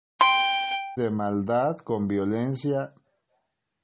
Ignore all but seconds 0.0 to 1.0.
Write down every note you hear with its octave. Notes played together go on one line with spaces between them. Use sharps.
G5 C6